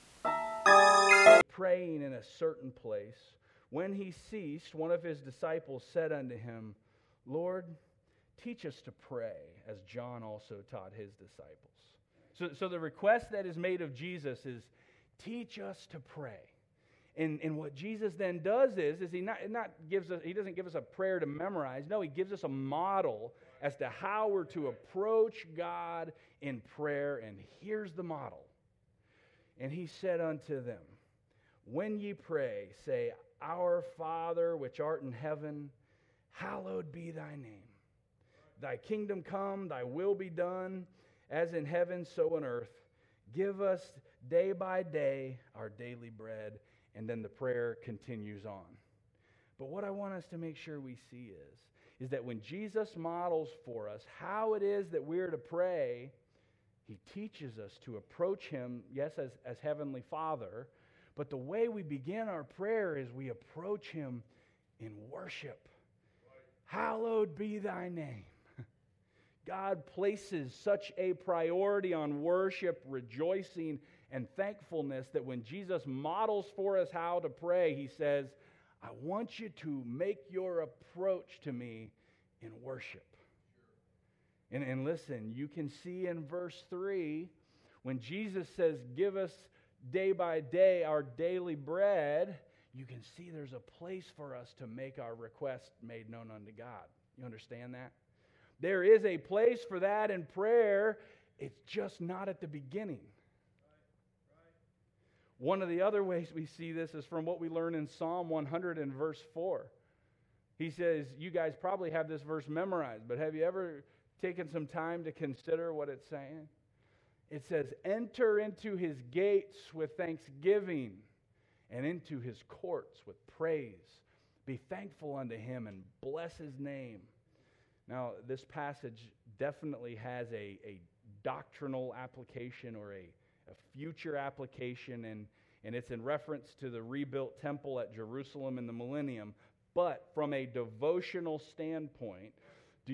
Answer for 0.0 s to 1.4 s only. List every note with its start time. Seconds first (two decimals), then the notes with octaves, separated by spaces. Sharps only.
0.25 E5 A5 A#5
0.66 G3 G4 G#4 D#6 G#6 A6
1.09 F6 C7 D#7
1.26 F3 A3 E5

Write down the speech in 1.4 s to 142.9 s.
praying in a certain place, when he ceased, one of his disciples said unto him, Lord, teach us to pray, as John also taught his disciples. So, so the request that is made of Jesus is, teach us to pray. And, and what Jesus then does is, is he not, not gives us, he doesn't give us a prayer to memorize. No, he gives us a model as to how we're to approach God in prayer. And here's the model. And he said unto them, When ye pray, say, Our Father which art in heaven, hallowed be thy name. Thy kingdom come, thy will be done, as in heaven, so on earth. Give us day by day our daily bread and then the prayer continues on. But what I want us to make sure we see is, is that when Jesus models for us how it is that we're to pray, he teaches us to approach him, yes, as, as Heavenly Father, but the way we begin our prayer is we approach him in worship. Hallowed be thy name. God places such a priority on worship, rejoicing, and thankfulness that when Jesus models for us how to pray, he says, I want you to make your approach to me in worship. And, and listen, you can see in verse 3 when Jesus says, Give us day by day our daily bread, you can see there's a place for us to make our request made known unto God. You understand that? There is a place for that in prayer, it's just not at the beginning. One of the other ways we see this is from what we learn in Psalm 100 and verse 4. He says, You guys probably have this verse memorized, but have you ever taken some time to consider what it's saying? It says, Enter into his gates with thanksgiving and into his courts with praise. Be thankful unto him and bless his name. Now, this passage definitely has a, a doctrinal application or a a future application, and, and it's in reference to the rebuilt temple at Jerusalem in the millennium. But from a devotional standpoint, do